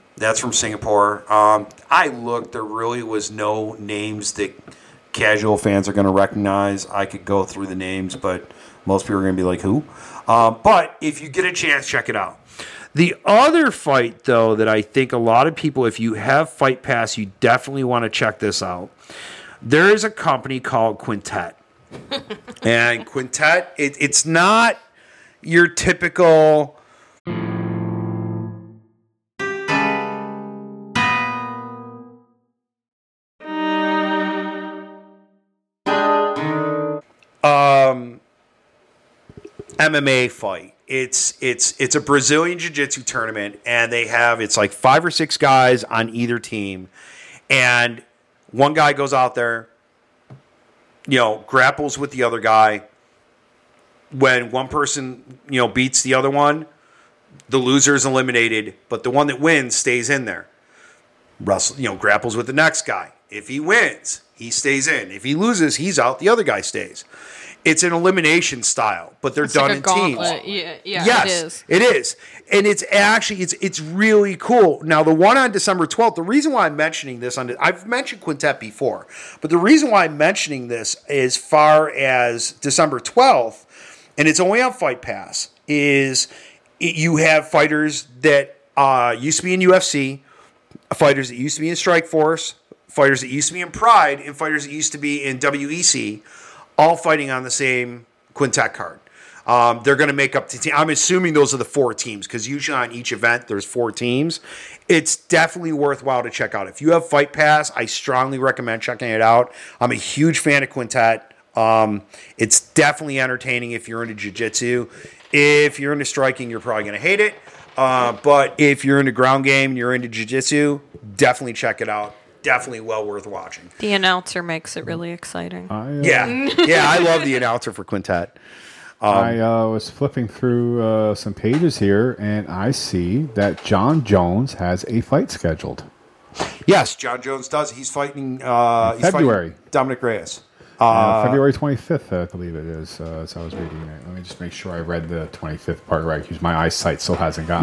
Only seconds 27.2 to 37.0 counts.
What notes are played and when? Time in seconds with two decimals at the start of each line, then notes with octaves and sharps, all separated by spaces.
27.27 A2 F3
29.39 G4
29.68 C#3 G3 G#3 A4 B4
30.95 A#2 A#3 B3 B4 A#5
33.46 G3 D#4
35.86 G#3 D4 G4 G#4
36.36 D3 D#3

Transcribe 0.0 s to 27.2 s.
that's from Singapore. Um, I looked. There really was no names that casual fans are going to recognize. I could go through the names, but most people are going to be like, who? Um, but if you get a chance, check it out. The other fight, though, that I think a lot of people, if you have Fight Pass, you definitely want to check this out. There is a company called Quintet. and Quintet, it, it's not your typical